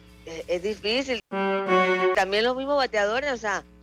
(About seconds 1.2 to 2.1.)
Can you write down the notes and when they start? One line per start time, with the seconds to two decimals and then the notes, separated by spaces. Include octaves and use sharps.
1.33 G3
1.68 F#3 F#4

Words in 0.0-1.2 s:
es difícil.